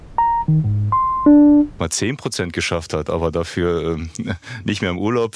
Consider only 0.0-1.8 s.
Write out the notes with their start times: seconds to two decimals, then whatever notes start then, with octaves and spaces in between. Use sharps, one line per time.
0.18 A#5
0.48 D#3
0.64 G#2
0.92 C6
1.26 D4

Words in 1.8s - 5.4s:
mal zehn Prozent geschafft hat, aber dafür ähm, nicht mehr im Urlaub